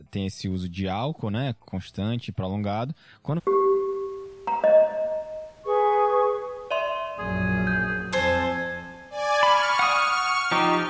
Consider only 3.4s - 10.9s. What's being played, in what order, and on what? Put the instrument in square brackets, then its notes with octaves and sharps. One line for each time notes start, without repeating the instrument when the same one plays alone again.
[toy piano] G4
A#5
D#5
[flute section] G#4 B4 C#6
[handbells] D5 E5 C6
[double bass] A#1 F#2 [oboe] G#4
[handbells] G6
[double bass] F2 [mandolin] A4 C5 [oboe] G#5
[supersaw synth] D5 G#5
[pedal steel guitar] B5 [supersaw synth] C#6 F6
[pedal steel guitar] F#5 D#6
F3 D#4 G4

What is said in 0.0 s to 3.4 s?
tem esse uso de álcool, né, constante, prolongado, quando